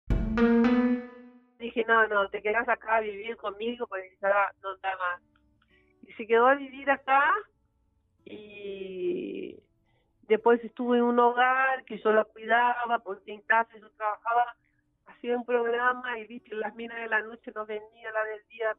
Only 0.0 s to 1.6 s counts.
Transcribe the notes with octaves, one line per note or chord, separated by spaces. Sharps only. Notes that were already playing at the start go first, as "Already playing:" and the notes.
A3
A#3
B3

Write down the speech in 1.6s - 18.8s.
dije, no, no, te quedas acá a vivir conmigo porque ya no está más. Y se quedó a vivir acá y después estuve en un hogar que yo la cuidaba porque en casa yo trabajaba, hacía un programa y viste, las minas de la noche no venían, la del día